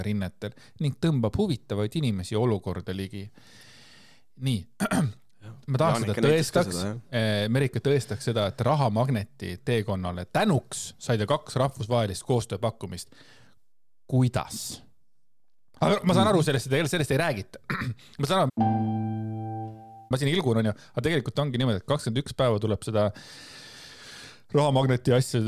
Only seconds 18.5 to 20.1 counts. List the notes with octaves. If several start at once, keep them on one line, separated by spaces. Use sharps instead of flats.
A2 G5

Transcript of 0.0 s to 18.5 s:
rinnetel ning tõmbab huvitavaid inimesi olukorda ligi. nii, ma tahaks seda tõestaks, eh, Merike tõestaks seda, et Rahamagneti teekonnale tänuks sai ta kaks rahvusvahelist koostööpakkumist. kuidas? aga ma saan aru sellest, et sellest ei räägita. ma saan aru,